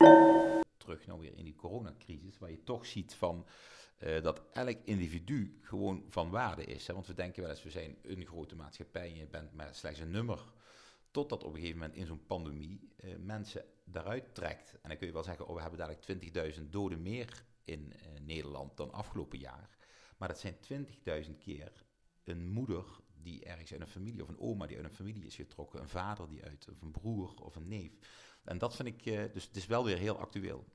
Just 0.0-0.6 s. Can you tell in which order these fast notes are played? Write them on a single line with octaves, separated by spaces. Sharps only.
E4 C#5 E5